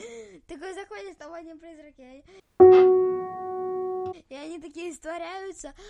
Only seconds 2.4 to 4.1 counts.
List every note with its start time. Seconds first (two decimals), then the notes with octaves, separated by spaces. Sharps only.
2.60 F#4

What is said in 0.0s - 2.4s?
Такой заходишь, там одни призраки,